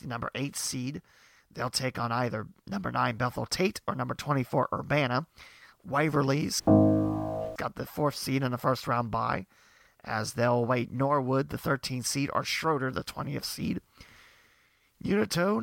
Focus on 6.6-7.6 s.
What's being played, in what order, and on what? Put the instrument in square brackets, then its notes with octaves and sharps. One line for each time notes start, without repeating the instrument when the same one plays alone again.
[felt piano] G#1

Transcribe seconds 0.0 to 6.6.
the number 8 seed. They'll take on either number 9 Bethel Tate or number 24 Urbana. Waverly's